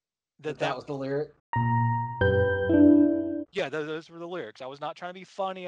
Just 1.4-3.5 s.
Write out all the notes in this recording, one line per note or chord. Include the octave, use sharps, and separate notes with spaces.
A#2 A#5
F#2 G4 B4 G6
D4 E4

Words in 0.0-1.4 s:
That, that that was the lyric.